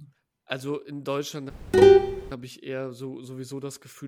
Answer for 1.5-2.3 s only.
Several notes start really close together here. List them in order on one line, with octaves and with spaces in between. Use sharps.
F#4 A#4 G4